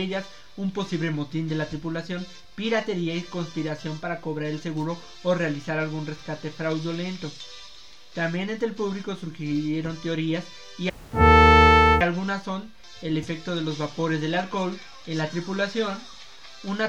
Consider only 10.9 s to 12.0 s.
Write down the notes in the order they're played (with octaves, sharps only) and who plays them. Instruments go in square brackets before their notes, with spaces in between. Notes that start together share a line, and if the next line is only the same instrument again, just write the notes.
[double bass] D#2 [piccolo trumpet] A4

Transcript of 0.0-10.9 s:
ellas un posible motín de la tripulación, piratería y conspiración para cobrar el seguro o realizar algún rescate fraudulento. También entre el público surgieron teorías y